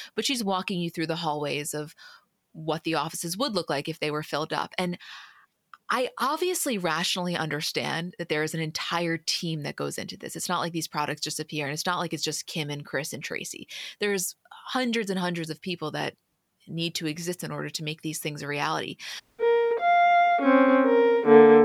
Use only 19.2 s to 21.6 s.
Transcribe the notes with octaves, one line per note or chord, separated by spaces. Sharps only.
A#4
F5
C4 C#4
A#4
D3 A#3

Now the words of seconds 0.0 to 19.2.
But she's walking you through the hallways of what the offices would look like if they were filled up. And I obviously rationally understand that there is an entire team that goes into this. It's not like these products just appear and it's not like it's just Kim and Kris and Tracy. There's hundreds and hundreds of people that need to exist in order to make these things a reality.